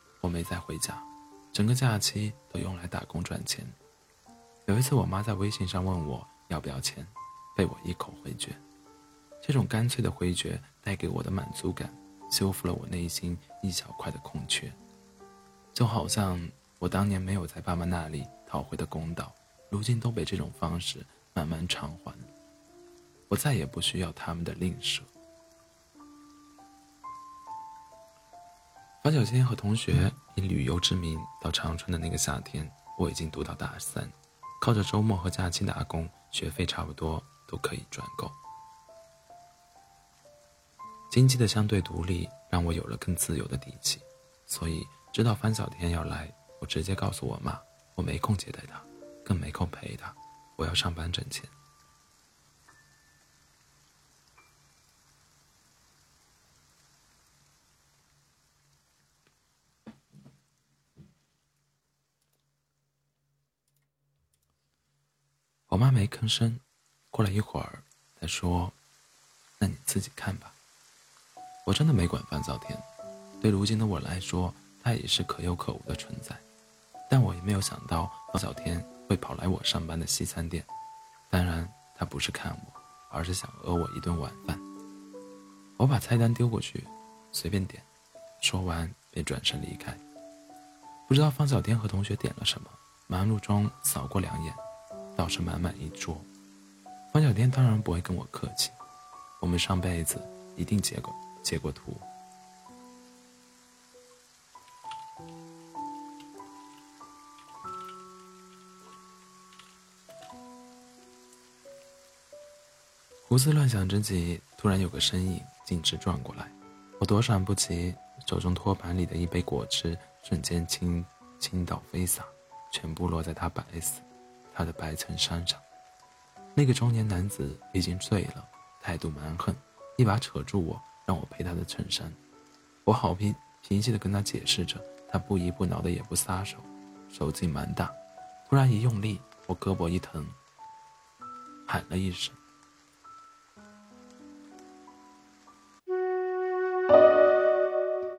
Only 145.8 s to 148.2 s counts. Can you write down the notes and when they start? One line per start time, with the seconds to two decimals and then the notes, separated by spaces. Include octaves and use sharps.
145.88 F#4
146.89 D5 D#5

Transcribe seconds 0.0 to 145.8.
我没再回家，整个假期都用来打工赚钱。有一次，我妈在微信上问我要不要钱，被我一口回绝。这种干脆的回绝带给我的满足感，修复了我内心一小块的空缺，就好像我当年没有在爸妈那里讨回的公道，如今都被这种方式慢慢偿还。我再也不需要他们的吝啬。方小天和同学以旅游之名到长春的那个夏天，我已经读到大三，靠着周末和假期打工，学费差不多都可以赚够。经济的相对独立让我有了更自由的底气，所以知道方小天要来，我直接告诉我妈，我没空接待他，更没空陪他，我要上班挣钱。我妈没吭声，过了一会儿，她说：“那你自己看吧。”我真的没管范小天，对如今的我来说，他也是可有可无的存在。但我也没有想到方小天会跑来我上班的西餐店。当然，他不是看我，而是想讹我一顿晚饭。我把菜单丢过去，随便点，说完便转身离开。不知道方小天和同学点了什么，忙碌中扫过两眼，倒是满满一桌。方小天当然不会跟我客气，我们上辈子一定结过。截过图。胡思乱想之际，突然有个身影径直转过来，我躲闪不及，手中托盘里的一杯果汁瞬间倾倾倒飞洒，全部落在他白色他的白衬衫上。那个中年男子已经醉了，态度蛮横，一把扯住我。让我陪他的衬衫，我好脾脾气的跟他解释着，他不依不挠的也不撒手，手劲蛮大。突然一用力，我胳膊一疼，喊了一声。